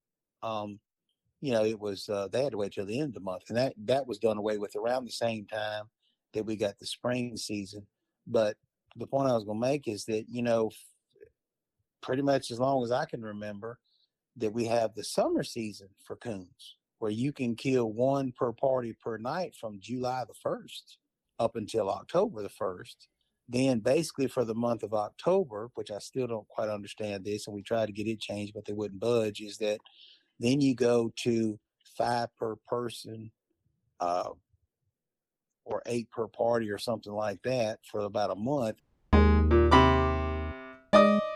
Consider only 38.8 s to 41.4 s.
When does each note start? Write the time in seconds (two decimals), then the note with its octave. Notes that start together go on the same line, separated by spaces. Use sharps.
39.13 D#2 G#3
39.51 A#2
39.71 C3 B5 D6
40.93 G#3 D5 D#5 D#6